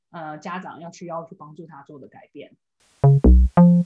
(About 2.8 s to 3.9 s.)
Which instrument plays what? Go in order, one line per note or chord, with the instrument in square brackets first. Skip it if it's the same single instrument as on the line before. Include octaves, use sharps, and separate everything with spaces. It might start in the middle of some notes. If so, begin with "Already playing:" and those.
[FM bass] C#3
B1
F3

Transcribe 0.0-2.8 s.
呃家长要需要去帮助他做的改变，